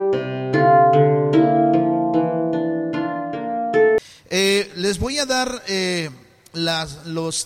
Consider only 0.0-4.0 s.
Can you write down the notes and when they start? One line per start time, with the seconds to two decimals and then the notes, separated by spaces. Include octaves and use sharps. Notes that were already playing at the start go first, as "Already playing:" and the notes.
Already playing: G3 G4
0.13 C3
0.53 D3 F4
0.93 D3
1.33 A#3 E4
1.73 F3
2.14 E3
2.53 D4
2.93 D4 F4
3.33 A#3
3.73 A3 A4